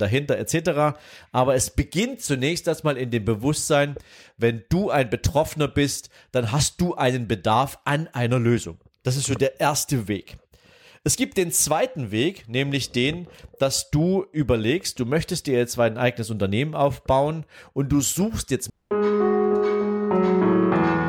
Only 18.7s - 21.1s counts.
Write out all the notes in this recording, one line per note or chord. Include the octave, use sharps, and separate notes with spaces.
G#3
F#4
G#3
G#3
F#3
A2
E2